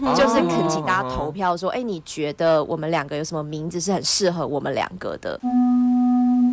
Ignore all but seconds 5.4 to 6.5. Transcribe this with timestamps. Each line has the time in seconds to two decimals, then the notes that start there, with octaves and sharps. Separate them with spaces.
5.43 B3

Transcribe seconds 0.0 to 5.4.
就是恳请大家投票说，哎，你觉得我们两个有什么名字是很适合我们两个的？